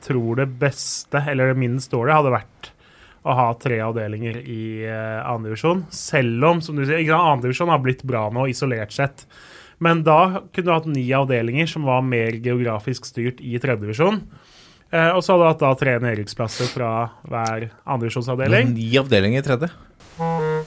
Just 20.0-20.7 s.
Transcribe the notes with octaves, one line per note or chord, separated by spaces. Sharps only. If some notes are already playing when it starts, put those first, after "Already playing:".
E3
D#3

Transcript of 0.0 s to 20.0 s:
tror det beste, eller det minst dårlige, hadde vært å ha tre avdelinger i uh, andredivisjon. Selv om, som du sier, andredivisjon har blitt bra nå, isolert sett. Men da kunne du hatt ni avdelinger som var mer geografisk styrt i tredjedivisjon. Eh, og så hadde du hatt da tre nedrykksplasser fra hver andredivisjonsavdeling. Ni avdelinger i tredje.